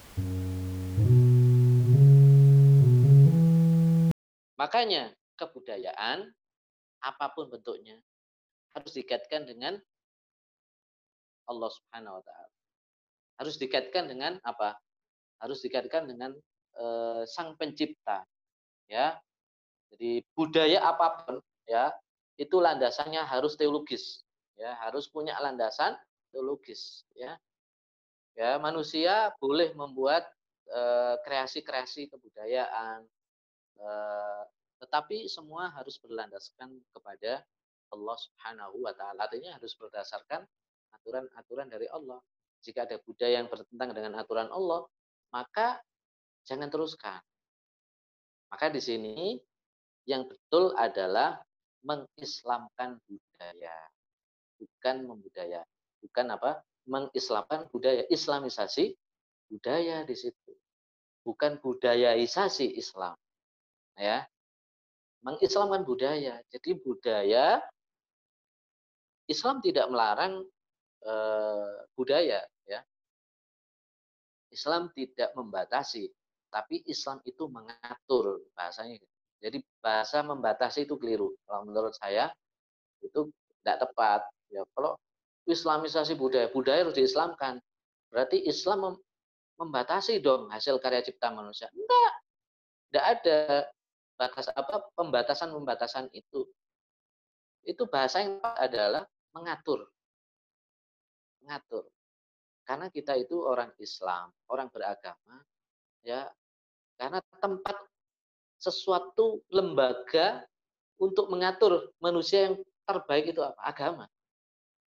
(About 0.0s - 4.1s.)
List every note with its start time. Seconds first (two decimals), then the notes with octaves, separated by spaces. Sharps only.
0.17 F#2
0.97 G#2
1.04 B2
1.83 B2
1.93 C#3
2.81 B2
3.03 C#3
3.25 E3